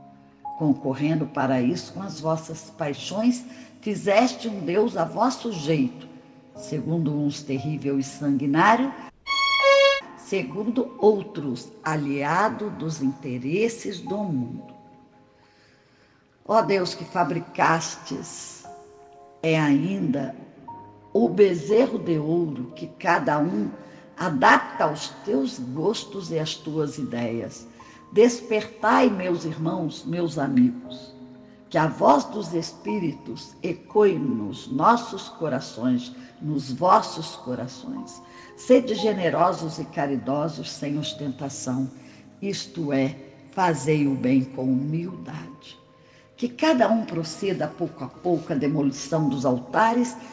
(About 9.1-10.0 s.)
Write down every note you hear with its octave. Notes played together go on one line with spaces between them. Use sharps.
C#6
C#5